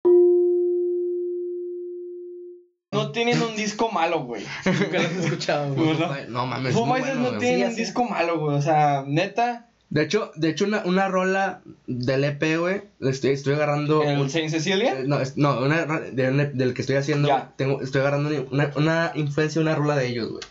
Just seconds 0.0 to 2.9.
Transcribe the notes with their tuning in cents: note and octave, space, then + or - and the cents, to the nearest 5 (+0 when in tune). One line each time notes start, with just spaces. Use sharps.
F4 +20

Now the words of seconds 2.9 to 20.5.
no tienen un disco malo, güey. Nunca lo he escuchado, güey. No. No mames, Foo Fighters bueno, no tienen Sí, un disco malo, güey. O sea, neta, De hecho, de hecho una, una rola del EP, güey, estoy, estoy agarrando... el un- Saint Cecilia. Eh, No, es- no una, de un- del que estoy haciendo, Ya. tengo, estoy agarrando una, una influencia una rola de ellos, güey.